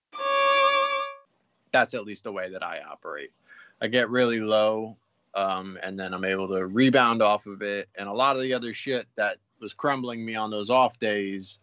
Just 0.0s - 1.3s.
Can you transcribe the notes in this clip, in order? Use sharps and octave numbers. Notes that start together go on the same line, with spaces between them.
C#5 D6